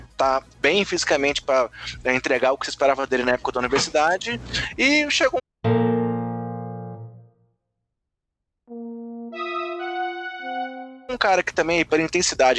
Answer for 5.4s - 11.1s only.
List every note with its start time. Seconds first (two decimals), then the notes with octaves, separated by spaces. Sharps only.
5.64 A#2 F3 A4 A#4
8.69 A#3
9.32 F4 E5 D#6
9.79 F#5
10.42 C4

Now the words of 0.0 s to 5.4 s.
tá bem fisicamente para entregar o que se esperava dele na época da universidade. E chegou